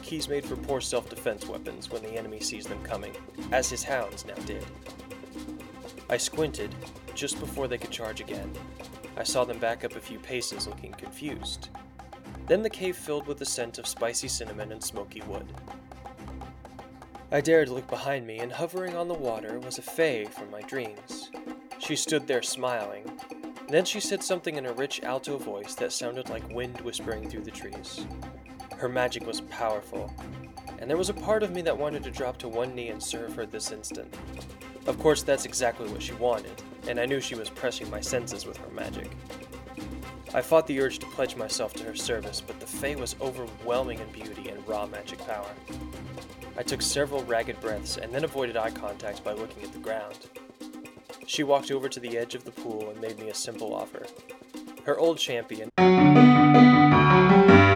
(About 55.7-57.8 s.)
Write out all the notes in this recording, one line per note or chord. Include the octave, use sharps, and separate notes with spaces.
F#3
D3
B3
D3
B3
D3
D2
F#3
G3
G2